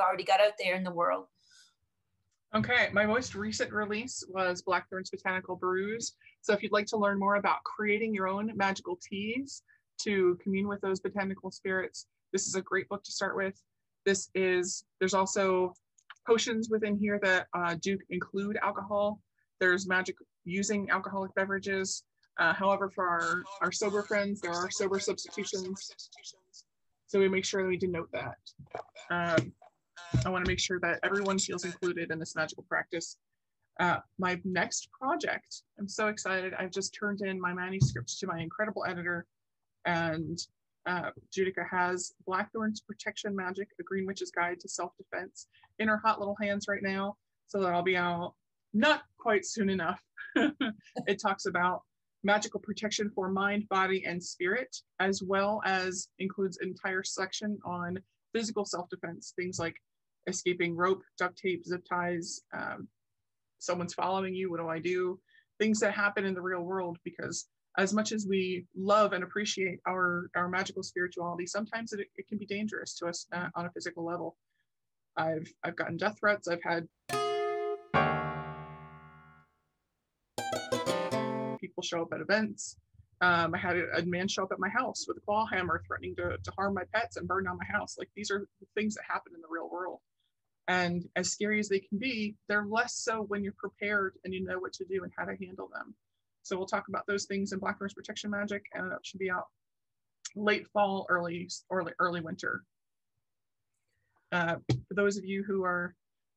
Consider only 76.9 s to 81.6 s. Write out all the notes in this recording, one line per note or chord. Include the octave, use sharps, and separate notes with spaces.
F4 G#4
D#2 D3 C#5 G5 C#6 D6
G5
E5 F#5
E4 B4 C5
F3 G3 D4 D#4
C3 A3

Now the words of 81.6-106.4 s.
people show up at events. Um, I had a, a, man show up at my house with a claw hammer threatening to, to harm my pets and burn down my house. Like these are the things that happen in the real world. And as scary as they can be, they're less so when you're prepared and you know what to do and how to handle them. So we'll talk about those things in Blackthorn's Protection Magic, and it should be out late fall, early early early winter. Uh, for those of you who are